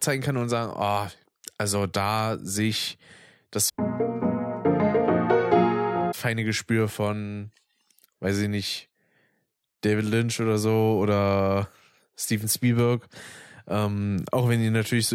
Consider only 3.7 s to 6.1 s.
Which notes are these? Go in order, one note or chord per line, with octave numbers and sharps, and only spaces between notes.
B2 F#3 G#3
A#3
A#2 F#3 G#3 B3
D3 F3 A#3
G#3
A#3
A#2 F3 D#4 F#4
F#4 A#4
A#2 F#3 F4 G#4
F3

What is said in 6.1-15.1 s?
feine Gespür von, weiß ich nicht, David Lynch oder so oder Steven Spielberg. Ähm, auch wenn die natürlich so